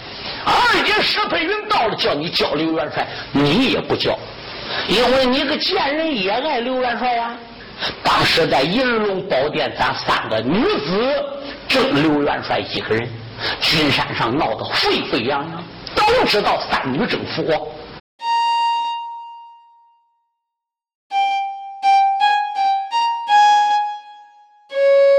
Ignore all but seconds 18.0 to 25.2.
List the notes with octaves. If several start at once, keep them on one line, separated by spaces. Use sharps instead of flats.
A#5
G5
G5
G#5
G5
A#5
G#5
C#5